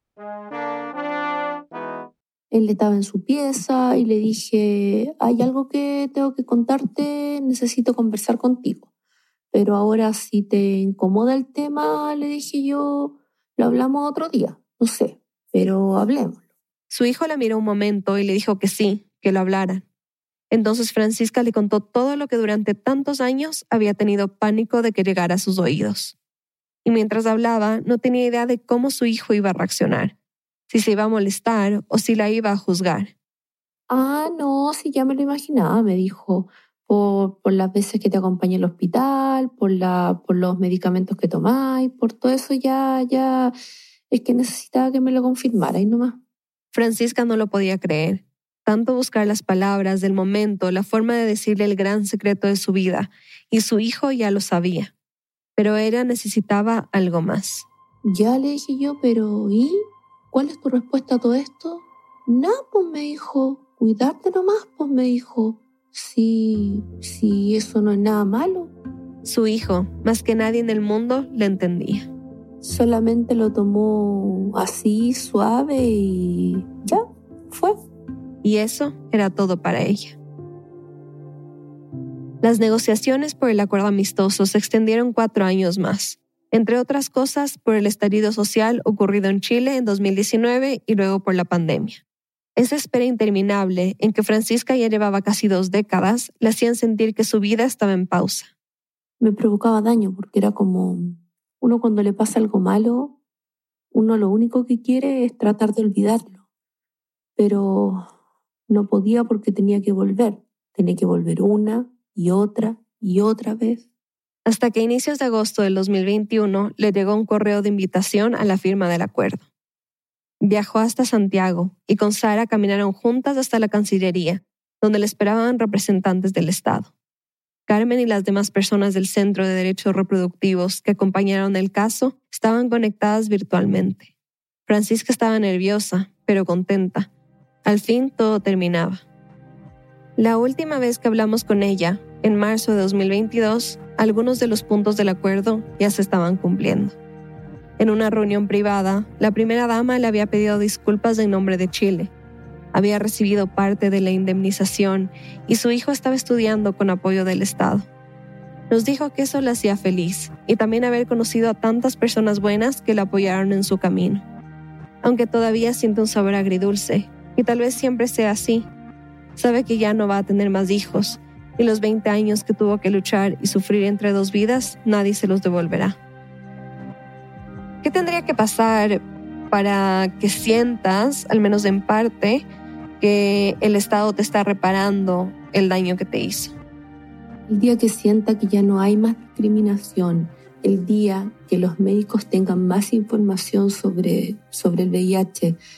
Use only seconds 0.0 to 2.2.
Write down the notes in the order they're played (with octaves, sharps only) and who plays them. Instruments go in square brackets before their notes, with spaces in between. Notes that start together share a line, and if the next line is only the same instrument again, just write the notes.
[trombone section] G#3
D3 A#3 D4
F3 C4 D4
E3 G#3 B3 D#4 F#4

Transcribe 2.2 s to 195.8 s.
Él estaba en su pieza y le dije, hay algo que tengo que contarte, necesito conversar contigo. Pero ahora si te incomoda el tema, le dije yo, lo hablamos otro día, no sé, pero hablemos. Su hijo la miró un momento y le dijo que sí, que lo hablaran. Entonces Francisca le contó todo lo que durante tantos años había tenido pánico de que llegara a sus oídos y mientras hablaba no tenía idea de cómo su hijo iba a reaccionar, si se iba a molestar o si la iba a juzgar. Ah, no, si ya me lo imaginaba, me dijo, por, por las veces que te acompañé al hospital, por, la, por los medicamentos que tomáis, por todo eso ya, ya, es que necesitaba que me lo confirmara y nomás. Francisca no lo podía creer. Tanto buscar las palabras del momento, la forma de decirle el gran secreto de su vida, y su hijo ya lo sabía pero ella necesitaba algo más. Ya le dije yo, pero ¿y? ¿Cuál es tu respuesta a todo esto? No, pues me dijo, cuidarte nomás, pues me dijo. Si, si eso no es nada malo. Su hijo, más que nadie en el mundo, le entendía. Solamente lo tomó así, suave y ya, fue. Y eso era todo para ella. Las negociaciones por el acuerdo amistoso se extendieron cuatro años más, entre otras cosas por el estallido social ocurrido en Chile en 2019 y luego por la pandemia. Esa espera interminable en que Francisca ya llevaba casi dos décadas le hacían sentir que su vida estaba en pausa. Me provocaba daño porque era como uno cuando le pasa algo malo, uno lo único que quiere es tratar de olvidarlo. Pero no podía porque tenía que volver. Tenía que volver una, y otra y otra vez. Hasta que a inicios de agosto del 2021 le llegó un correo de invitación a la firma del acuerdo. Viajó hasta Santiago y con Sara caminaron juntas hasta la Cancillería, donde le esperaban representantes del Estado. Carmen y las demás personas del Centro de Derechos Reproductivos que acompañaron el caso estaban conectadas virtualmente. Francisca estaba nerviosa, pero contenta. Al fin todo terminaba. La última vez que hablamos con ella, en marzo de 2022, algunos de los puntos del acuerdo ya se estaban cumpliendo. En una reunión privada, la primera dama le había pedido disculpas en nombre de Chile había recibido parte de la indemnización y su hijo estaba estudiando con apoyo del Estado. Nos dijo que eso le hacía feliz y también haber conocido a tantas personas buenas que le apoyaron en su camino. Aunque todavía siente un sabor agridulce, y tal vez siempre sea así, sabe que ya no va a tener más hijos y los 20 años que tuvo que luchar y sufrir entre dos vidas, nadie se los devolverá. ¿Qué tendría que pasar para que sientas, al menos en parte, que el Estado te está reparando el daño que te hizo. El día que sienta que ya no hay más discriminación, el día que los médicos tengan más información sobre, sobre el VIH,